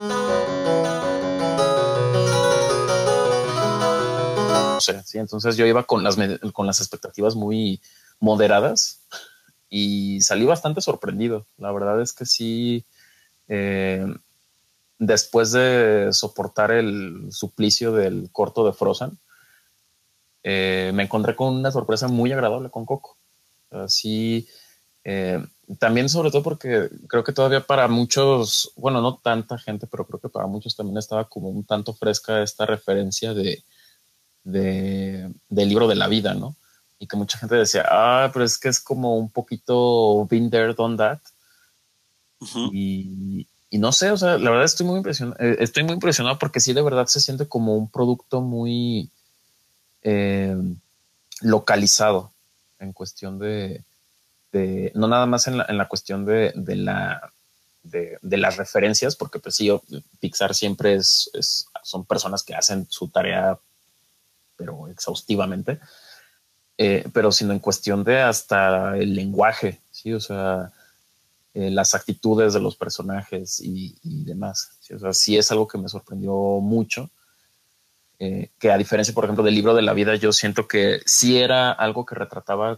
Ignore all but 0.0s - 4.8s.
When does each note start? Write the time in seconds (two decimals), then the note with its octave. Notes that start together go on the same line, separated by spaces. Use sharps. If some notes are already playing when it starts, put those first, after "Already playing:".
Already playing: G#3
0.10 B3
0.28 F#2
0.47 F#2
0.65 E3
0.84 B3
1.02 F#2
1.21 F#2
1.39 E3
1.58 C#4 G#4
1.77 B2
1.95 B2
2.14 F#3
2.26 A#4
2.32 C#4 B4
2.43 B4
2.51 B2 A#4
2.61 A#4
2.69 B2 G#4
2.88 F#3 A#4
3.06 B3 G#4
3.25 B2
3.31 F#4
3.43 B2 D#4
3.56 E4
3.62 G#3
3.80 B3 E4
3.99 B2
4.17 B2
4.36 G#3
4.49 E4
4.54 C#4 F#4